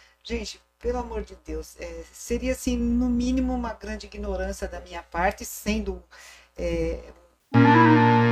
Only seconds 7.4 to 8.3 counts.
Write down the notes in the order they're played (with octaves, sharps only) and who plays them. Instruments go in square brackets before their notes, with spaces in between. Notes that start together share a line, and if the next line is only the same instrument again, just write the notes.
[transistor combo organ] A#2 [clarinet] C#4
[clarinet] D4
E4
D#4
D4